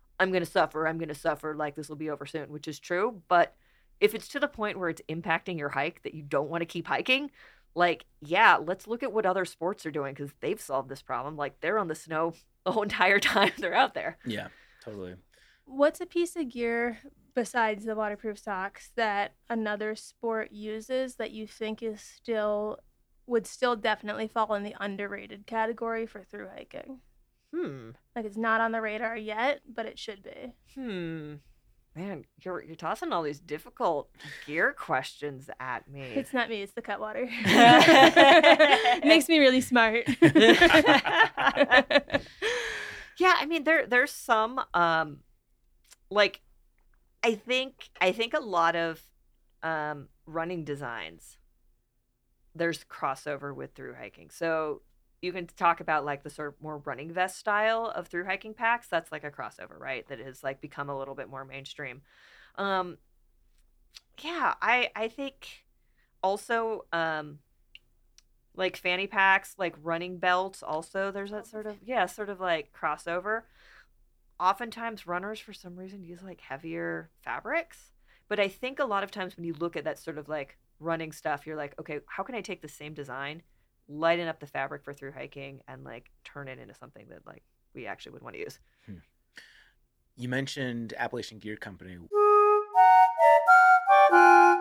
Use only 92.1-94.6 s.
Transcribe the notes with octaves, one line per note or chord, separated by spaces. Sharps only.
G#4
F#5 A#5
D5 E5 A#5
F#5 F6
D5 G5 C#6 D6
F4 G5 G#5 F#6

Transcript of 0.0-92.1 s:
I'm gonna suffer, I'm gonna suffer, like this will be over soon, which is true, but if it's to the point where it's impacting your hike that you don't want to keep hiking, like, yeah, let's look at what other sports are doing because they've solved this problem. Like, they're on the snow the whole entire time they're out there. Yeah, totally. What's a piece of gear besides the waterproof socks that another sport uses that you think is still would still definitely fall in the underrated category for through hiking? Hmm. Like it's not on the radar yet, but it should be. Hmm. Man, you're you're tossing all these difficult gear questions at me. It's not me, it's the cut water. Makes me really smart. yeah, I mean there there's some um like I think I think a lot of um running designs there's crossover with through hiking. So you can talk about like the sort of more running vest style of through hiking packs. That's like a crossover, right? That has like become a little bit more mainstream. Um yeah, I I think also um like fanny packs, like running belts. Also, there's that sort of yeah, sort of like crossover. Oftentimes, runners for some reason use like heavier fabrics, but I think a lot of times when you look at that sort of like running stuff, you're like, okay, how can I take the same design, lighten up the fabric for through hiking, and like turn it into something that like we actually would want to use. You mentioned Appalachian Gear Company.